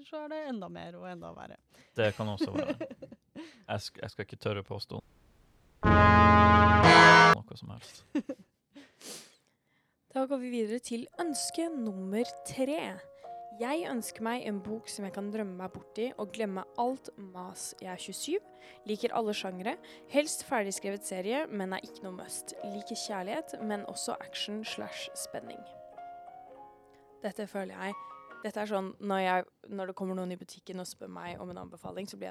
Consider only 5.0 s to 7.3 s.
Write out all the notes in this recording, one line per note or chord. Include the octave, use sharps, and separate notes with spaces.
F2 A2 D#3 G#3
G#2 E3 G#3 A#3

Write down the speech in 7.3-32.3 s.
noe som helst. Da går vi videre til ønske nummer tre. Jeg ønsker meg en bok som jeg kan drømme meg bort i og glemme alt mas. Jeg er 27, liker alle sjangere, helst ferdigskrevet serie, men er ikke noe must. Liker kjærlighet, men også action slash spenning. Dette føler jeg Dette er sånn når, jeg, når det kommer noen i butikken og spør meg om en anbefaling, så blir